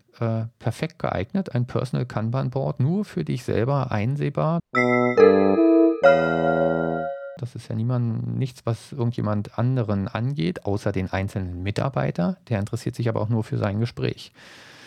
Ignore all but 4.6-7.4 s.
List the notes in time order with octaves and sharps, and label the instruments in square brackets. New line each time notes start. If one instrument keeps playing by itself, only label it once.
[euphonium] B2 [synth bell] E6 B6 C7
[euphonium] G2 [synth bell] A4 A#4
[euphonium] E4
[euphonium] E2 [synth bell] C#5 F5 F6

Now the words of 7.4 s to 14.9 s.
Das ist ja niemand, nichts, was irgendjemand anderen angeht, außer den einzelnen Mitarbeiter. Der interessiert sich aber auch nur für sein Gespräch.